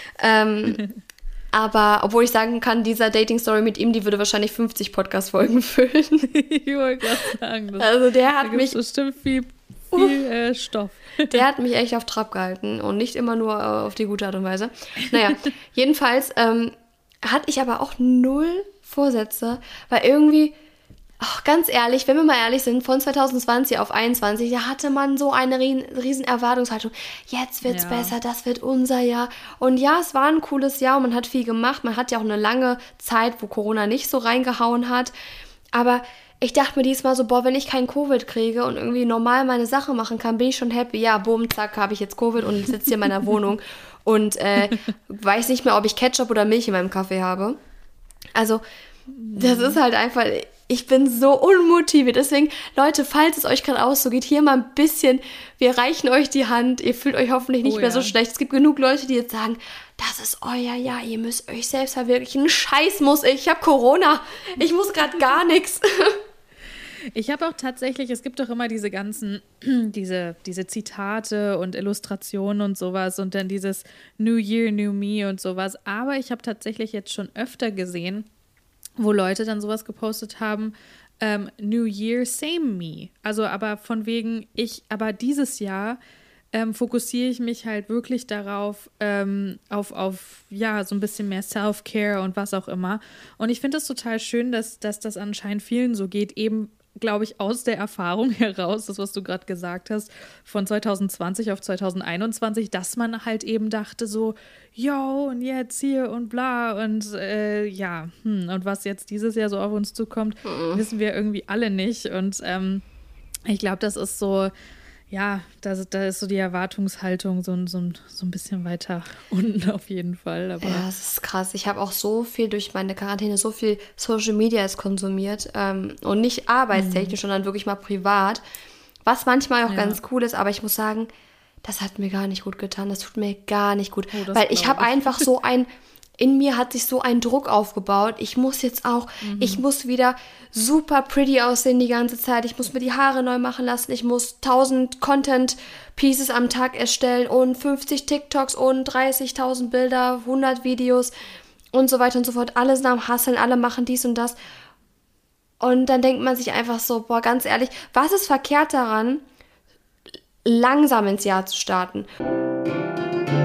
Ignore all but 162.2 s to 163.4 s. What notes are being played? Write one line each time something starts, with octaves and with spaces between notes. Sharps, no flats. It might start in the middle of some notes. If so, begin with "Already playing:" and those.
Already playing: C3 G3 B3 D4 E4 G4
E3 G3 D4 F4
F4
F4
D3 G3 C4 F4 A4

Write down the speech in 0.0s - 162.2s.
Ähm, aber obwohl ich sagen kann, dieser Dating Story mit ihm, die würde wahrscheinlich 50 Podcast Folgen füllen. ich wollte gerade sagen, das, also der hat mich bestimmt viel, viel äh, Stoff. Der hat mich echt auf Trab gehalten und nicht immer nur auf die gute Art und Weise. Naja, jedenfalls ähm, hatte ich aber auch null Vorsätze, weil irgendwie, ach, ganz ehrlich, wenn wir mal ehrlich sind, von 2020 auf 21, da hatte man so eine riesen Erwartungshaltung. Jetzt wird's ja. besser, das wird unser Jahr. Und ja, es war ein cooles Jahr und man hat viel gemacht. Man hat ja auch eine lange Zeit, wo Corona nicht so reingehauen hat. Aber ich dachte mir diesmal so, boah, wenn ich kein Covid kriege und irgendwie normal meine Sache machen kann, bin ich schon happy. Ja, bumm, zack, habe ich jetzt Covid und sitze hier in meiner Wohnung und äh, weiß nicht mehr, ob ich Ketchup oder Milch in meinem Kaffee habe. Also, das ist halt einfach, ich bin so unmotiviert. Deswegen, Leute, falls es euch gerade auch so geht, hier mal ein bisschen, wir reichen euch die Hand. Ihr fühlt euch hoffentlich nicht oh, mehr ja. so schlecht. Es gibt genug Leute, die jetzt sagen, das ist euer Jahr, ihr müsst euch selbst verwirklichen. Scheiß muss ich, ich habe Corona. Ich muss gerade gar nichts. Ich habe auch tatsächlich, es gibt doch immer diese ganzen, diese, diese Zitate und Illustrationen und sowas und dann dieses New Year, New Me und sowas. Aber ich habe tatsächlich jetzt schon öfter gesehen, wo Leute dann sowas gepostet haben, ähm, New Year, same me. Also aber von wegen, ich, aber dieses Jahr ähm, fokussiere ich mich halt wirklich darauf, ähm, auf, auf, ja, so ein bisschen mehr Self-Care und was auch immer. Und ich finde es total schön, dass, dass das anscheinend vielen so geht, eben glaube ich, aus der Erfahrung heraus, das, was du gerade gesagt hast, von 2020 auf 2021, dass man halt eben dachte so, yo, und jetzt hier und bla und äh, ja, hm, und was jetzt dieses Jahr so auf uns zukommt, mhm. wissen wir irgendwie alle nicht. Und ähm, ich glaube, das ist so, ja, da, da ist so die Erwartungshaltung so, so, so ein bisschen weiter unten auf jeden Fall. Aber ja, das ist krass. Ich habe auch so viel durch meine Quarantäne, so viel Social Media konsumiert ähm, und nicht arbeitstechnisch, mhm. sondern wirklich mal privat. Was manchmal auch ja. ganz cool ist, aber ich muss sagen, das hat mir gar nicht gut getan. Das tut mir gar nicht gut. Oh, weil ich habe einfach so ein in mir hat sich so ein Druck aufgebaut. Ich muss jetzt auch, mhm. ich muss wieder super pretty aussehen die ganze Zeit. Ich muss mir die Haare neu machen lassen. Ich muss 1000 Content Pieces am Tag erstellen und 50 TikToks und 30.000 Bilder, 100 Videos und so weiter und so fort. Alles nach dem Hasseln, alle machen dies und das. Und dann denkt man sich einfach so, boah, ganz ehrlich, was ist verkehrt daran, langsam ins Jahr zu starten?